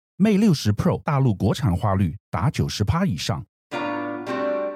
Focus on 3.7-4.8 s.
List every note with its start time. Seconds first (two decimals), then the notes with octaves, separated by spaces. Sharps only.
3.71 A2 B3 D4 F4 C#5 A#5
4.27 G3 A3 C4 D4 F#4